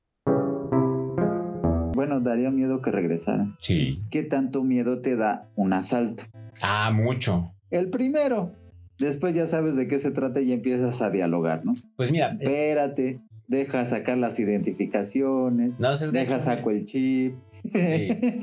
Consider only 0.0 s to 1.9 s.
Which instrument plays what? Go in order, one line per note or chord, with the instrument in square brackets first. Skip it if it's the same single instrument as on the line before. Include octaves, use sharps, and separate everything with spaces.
[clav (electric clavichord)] C#3 E3 G3
C3 E4
F3 G#3
E2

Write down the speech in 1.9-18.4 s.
Bueno, daría miedo que regresara. Sí. ¿Qué tanto miedo te da un asalto? Ah, mucho. El primero. Después ya sabes de qué se trata y empiezas a dialogar, ¿no? Pues mira, eh, Espérate, deja sacar las identificaciones, no seas deja saco el chip. Sí.